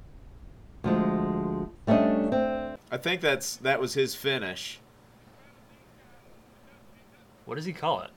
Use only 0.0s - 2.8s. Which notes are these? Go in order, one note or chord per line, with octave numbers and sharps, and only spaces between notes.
D2 F3 G#3
G3 A3 C#4 D4 D#5
C4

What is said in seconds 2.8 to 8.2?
I think that's that was his finish. What does he call it?